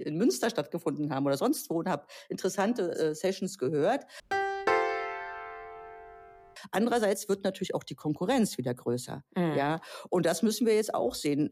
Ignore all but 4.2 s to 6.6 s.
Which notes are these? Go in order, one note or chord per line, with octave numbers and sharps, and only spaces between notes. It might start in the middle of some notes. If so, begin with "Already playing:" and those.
G4
F4 G4 A4 C5